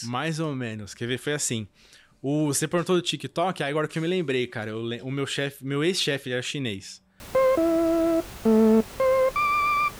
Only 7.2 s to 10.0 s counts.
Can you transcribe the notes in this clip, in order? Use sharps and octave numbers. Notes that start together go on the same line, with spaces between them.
C5
E4
A3
C5
D6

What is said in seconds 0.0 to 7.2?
Mais ou menos. Quer ver? Foi assim. O, você perguntou do TikTok, aí agora que eu me lembrei, cara. eu o meu chefe, meu ex-chefe era chinês.